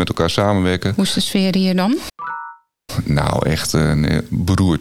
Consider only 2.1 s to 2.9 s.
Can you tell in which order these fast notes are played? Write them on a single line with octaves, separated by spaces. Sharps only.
D6 B5 E6 F#6 A#5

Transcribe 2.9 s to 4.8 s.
Nou, echt eh, nee, beroerd.